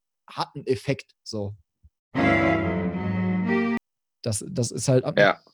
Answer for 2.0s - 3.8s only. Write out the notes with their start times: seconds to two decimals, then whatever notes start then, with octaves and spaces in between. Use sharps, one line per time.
2.14 D2 G2 E3 C#4 E4 F5
2.61 F2 F#3
2.93 G#2 F#3
3.44 A#3 G4